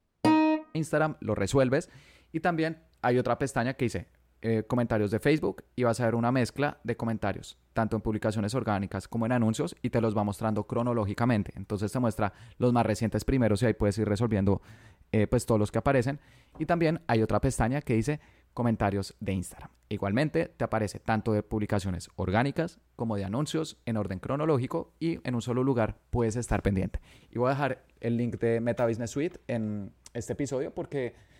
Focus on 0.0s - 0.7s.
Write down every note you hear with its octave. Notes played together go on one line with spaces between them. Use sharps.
D#4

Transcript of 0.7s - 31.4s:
Instagram, los resuelves y también hay otra pestaña que dice eh, comentarios de Facebook y vas a ver una mezcla de comentarios, tanto en publicaciones orgánicas como en anuncios y te los va mostrando cronológicamente. Entonces te muestra los más recientes primeros y ahí puedes ir resolviendo eh, pues todos los que aparecen. Y también hay otra pestaña que dice comentarios de Instagram. Igualmente te aparece tanto de publicaciones orgánicas como de anuncios en orden cronológico y en un solo lugar puedes estar pendiente. Y voy a dejar el link de Meta Business Suite en este episodio porque